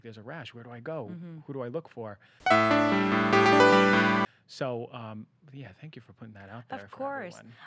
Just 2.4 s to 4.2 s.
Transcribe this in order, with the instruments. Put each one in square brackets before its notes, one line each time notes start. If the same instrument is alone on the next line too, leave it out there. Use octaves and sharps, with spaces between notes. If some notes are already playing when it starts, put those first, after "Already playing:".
[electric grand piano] F#5
A2 E5
D4
G3
A2
A2 G4
G4
D4
B4
G3 G4
A2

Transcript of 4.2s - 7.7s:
so um, yeah thank you for putting that out there Of course. everyone.